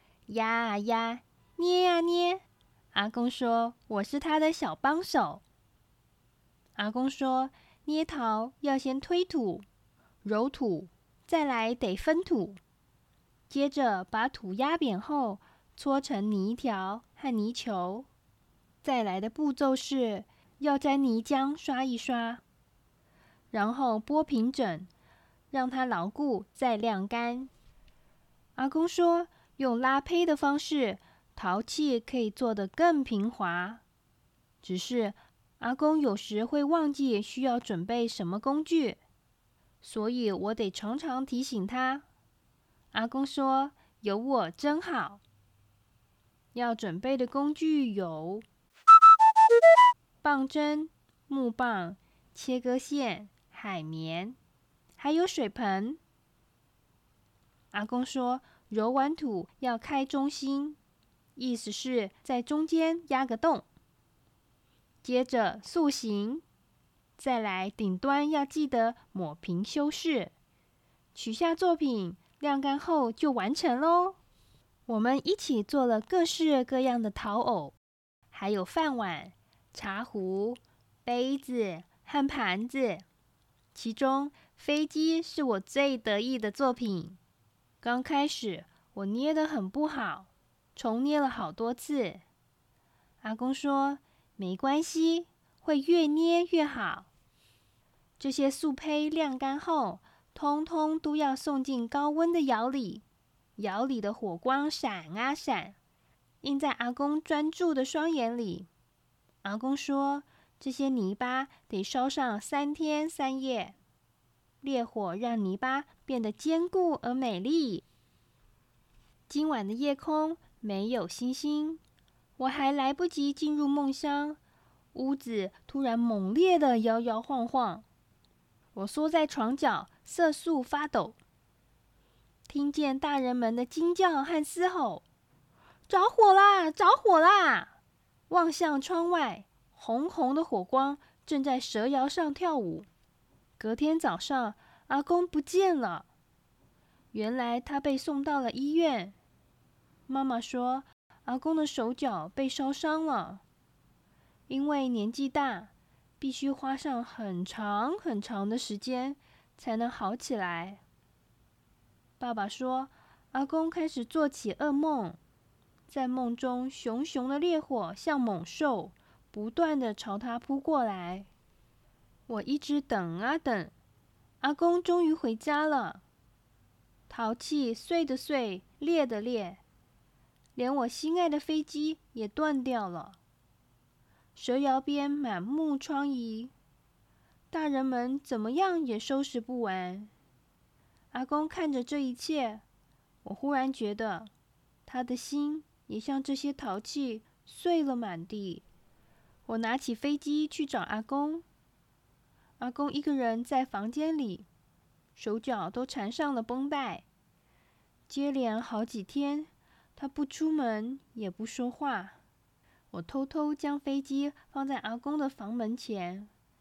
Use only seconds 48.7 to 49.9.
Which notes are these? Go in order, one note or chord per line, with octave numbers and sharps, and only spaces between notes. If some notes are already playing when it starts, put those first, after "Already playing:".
E6
E6
A5
A5
A#4
E5
B5